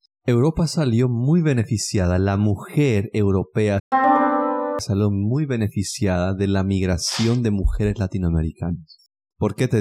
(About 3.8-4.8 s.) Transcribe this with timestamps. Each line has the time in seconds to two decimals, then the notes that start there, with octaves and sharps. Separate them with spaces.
3.92 C4
4.04 D4
4.15 B4